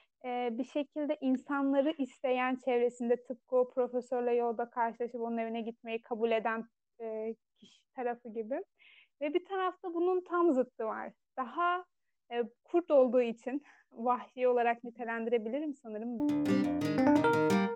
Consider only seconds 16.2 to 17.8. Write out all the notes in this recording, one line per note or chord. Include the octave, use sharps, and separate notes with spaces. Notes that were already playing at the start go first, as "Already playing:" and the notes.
Already playing: D4
D2
C3 G3 C4
F2
D#3 G#3
D2 C4
D4
C3 D#3 D#4
A#4
D#3
G3 A#3